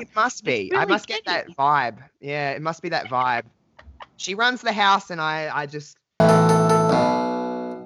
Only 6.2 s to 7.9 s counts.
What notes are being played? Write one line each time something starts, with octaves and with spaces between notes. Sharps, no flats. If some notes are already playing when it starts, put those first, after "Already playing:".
Already playing: B1 A2 E3
A4
A4
A4
B1 B2